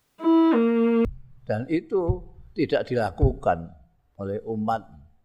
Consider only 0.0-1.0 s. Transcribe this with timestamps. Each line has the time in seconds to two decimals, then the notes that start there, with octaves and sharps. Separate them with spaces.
0.21 E4
0.54 A#3